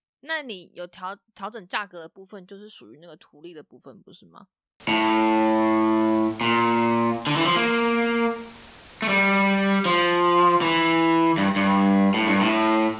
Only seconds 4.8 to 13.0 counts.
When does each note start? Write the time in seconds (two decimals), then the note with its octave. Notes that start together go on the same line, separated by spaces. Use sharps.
4.88 A2
6.41 A#2
7.27 D3
7.36 E3
7.46 F3
7.56 A#3
9.02 A3
9.09 G3
9.85 F3
10.62 E3
11.37 G2
11.56 G2
12.14 A2
12.27 G2
12.41 A2